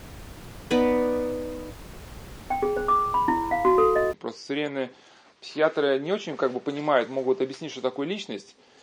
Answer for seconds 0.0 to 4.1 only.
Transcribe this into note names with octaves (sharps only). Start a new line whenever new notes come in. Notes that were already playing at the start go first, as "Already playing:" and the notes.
B3 D#4 B4 D5
G5
G#4
C5
D6
B5
E4
F5
F#4
A4
D#5